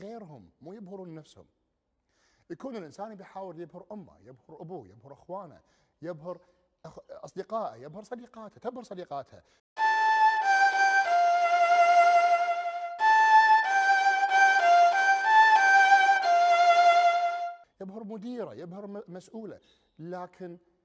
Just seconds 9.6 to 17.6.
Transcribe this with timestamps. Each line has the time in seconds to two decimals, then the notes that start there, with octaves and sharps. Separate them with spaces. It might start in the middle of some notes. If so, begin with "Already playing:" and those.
9.79 A5
10.43 G5
10.76 G5
11.08 F5
13.01 A5
13.66 G5
14.31 G5
14.62 F5
14.95 G5
15.27 A5
15.59 G5
16.24 F5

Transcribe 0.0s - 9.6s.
غيرهم مو يبهرون نفسهم. يكون الإنسان بيحاول يبهر أمه، يبهر أبوه، يبهر أخوانه، يبهر أصدقائه، يبهر صديقاته، تبهر صديقاتها،